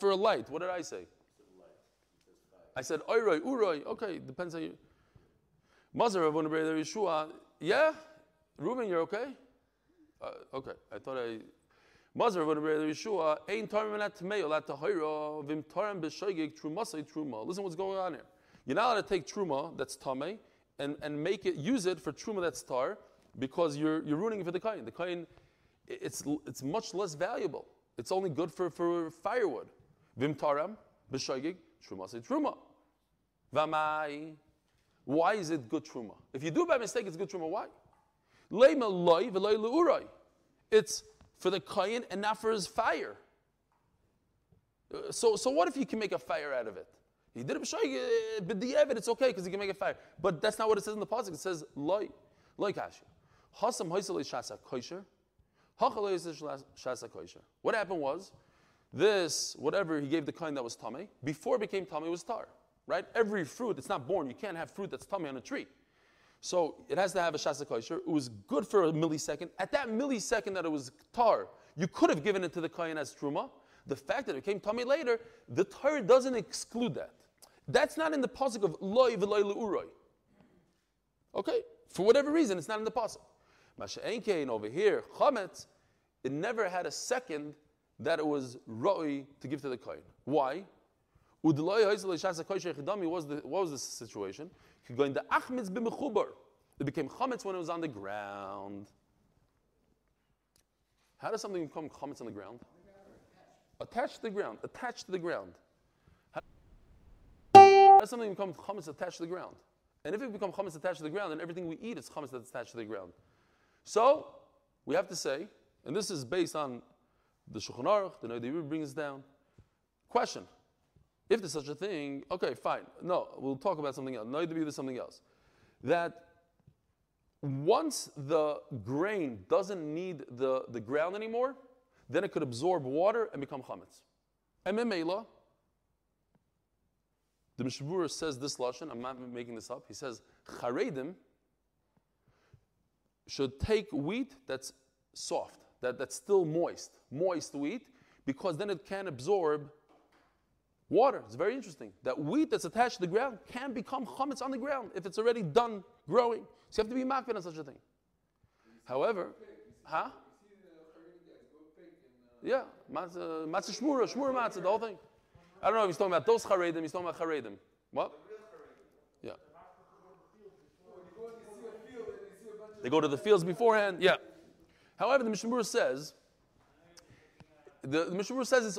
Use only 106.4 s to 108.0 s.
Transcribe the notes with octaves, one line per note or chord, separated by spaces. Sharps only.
G4